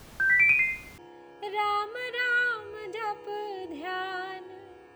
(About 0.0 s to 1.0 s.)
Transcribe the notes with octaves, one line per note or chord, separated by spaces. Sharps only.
G6
B6
D7
D#7
C7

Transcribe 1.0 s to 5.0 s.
राम राम जप ध्यान।